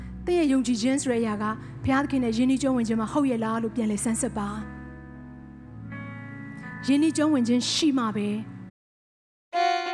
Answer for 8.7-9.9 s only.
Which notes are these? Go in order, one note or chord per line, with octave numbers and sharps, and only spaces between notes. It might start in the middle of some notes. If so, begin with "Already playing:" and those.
F4 F#4 F5